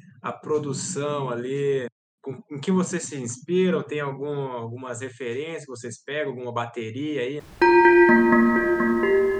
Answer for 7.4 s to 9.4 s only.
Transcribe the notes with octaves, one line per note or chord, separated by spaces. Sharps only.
F4 A#5
F4
A#3
A#3
F4
A#3
G4